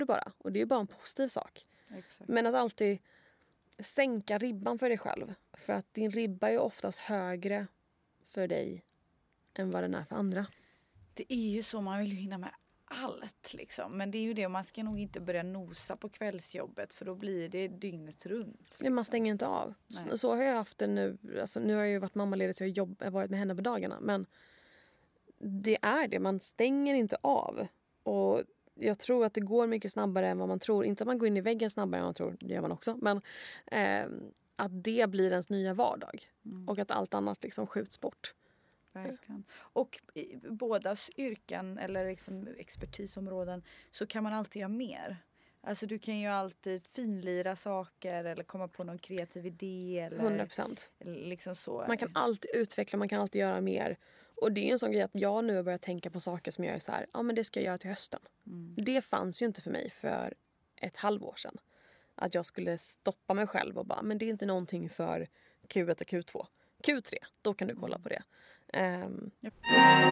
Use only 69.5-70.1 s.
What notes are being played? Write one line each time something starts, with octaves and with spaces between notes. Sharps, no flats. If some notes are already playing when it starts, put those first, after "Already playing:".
D#3 F#3 C4 A#5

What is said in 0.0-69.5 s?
bara. Och det är bara en positiv sak. Exakt. Men att alltid sänka ribban för dig själv. För att din ribba är oftast högre för dig än vad den är för andra. Det är ju så, man vill ju hinna med allt liksom. Men det är ju det, man ska nog inte börja nosa på kvällsjobbet för då blir det dygnet runt. Nej, Man stänger inte av. Så, så har jag haft det nu. Alltså, nu har jag ju varit mammaledig så jag jobb, har varit med henne på dagarna. Men det är det, man stänger inte av. Och jag tror att det går mycket snabbare än vad man tror. Inte att man går in i väggen snabbare än man tror, det gör man också. Men eh, att det blir ens nya vardag. Och att allt annat liksom skjuts bort. Verkligen. Och i bådas yrken eller liksom expertisområden så kan man alltid göra mer. Alltså du kan ju alltid finlira saker eller komma på någon kreativ idé. Eller, 100 procent. liksom så. Man kan alltid utveckla, man kan alltid göra mer. Och det är en sån grej att jag nu har börjat tänka på saker som jag är så här, ja men det ska jag göra till hösten. Det fanns ju inte för mig för ett halvår sedan. Att jag skulle stoppa mig själv och bara, men det är inte någonting för Q1 och Q2. Q3, då kan du kolla på det. Ehm, Ja